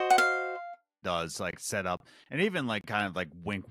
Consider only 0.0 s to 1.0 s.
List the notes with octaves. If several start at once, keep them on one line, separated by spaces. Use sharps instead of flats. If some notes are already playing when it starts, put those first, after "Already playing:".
Already playing: F#4 C5 D#5
F#5
F5